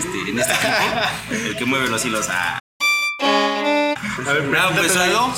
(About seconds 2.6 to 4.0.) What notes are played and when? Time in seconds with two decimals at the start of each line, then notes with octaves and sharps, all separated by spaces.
2.80 D6
3.19 G#3 C#4
3.62 D4